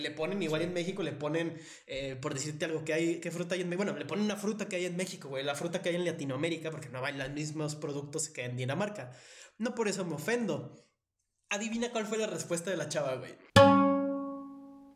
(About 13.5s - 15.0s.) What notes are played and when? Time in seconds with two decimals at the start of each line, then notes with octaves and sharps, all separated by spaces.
13.56 C#4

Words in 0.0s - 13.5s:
Le ponen, igual en México, le ponen, eh, por decirte algo, que hay, ¿qué fruta hay en México? Bueno, le ponen una fruta que hay en México, güey. La fruta que hay en Latinoamérica, porque no hay los mismos productos que en Dinamarca. No por eso me ofendo. Adivina cuál fue la respuesta de la chava, güey.